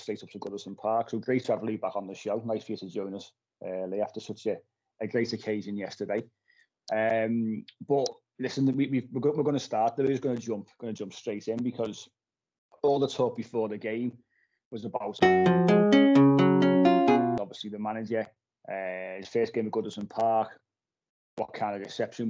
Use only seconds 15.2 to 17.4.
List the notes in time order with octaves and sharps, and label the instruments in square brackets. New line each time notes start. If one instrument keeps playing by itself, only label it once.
[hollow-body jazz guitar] F#2 F#4
F3
G#3
C#4
C#3
F#3
C#4
F4
B2 G#4